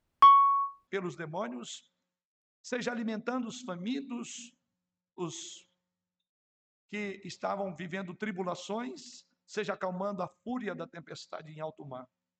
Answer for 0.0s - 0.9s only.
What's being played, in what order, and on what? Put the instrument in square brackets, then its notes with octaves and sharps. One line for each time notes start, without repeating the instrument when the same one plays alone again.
[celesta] C#6